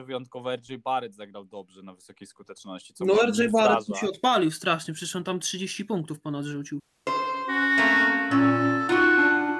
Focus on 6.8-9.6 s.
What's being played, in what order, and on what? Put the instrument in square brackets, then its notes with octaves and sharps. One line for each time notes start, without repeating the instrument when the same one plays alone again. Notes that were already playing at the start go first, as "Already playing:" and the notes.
[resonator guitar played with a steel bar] C5
[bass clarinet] C#4 [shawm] F#4
[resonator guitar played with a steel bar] A3 A#3 C4
[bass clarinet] A#2 [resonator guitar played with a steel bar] C#4 [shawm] A4
[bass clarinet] D#4 [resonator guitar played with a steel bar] F4 F#4 [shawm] F#5
[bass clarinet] D4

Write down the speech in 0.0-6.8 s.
wyjątkowo RJ Barrett zagrał dobrze na wysokiej skuteczności. Co No mu RJ Barrett zdarza. się odpalił strasznie, przecież on tam 30 punktów ponad rzucił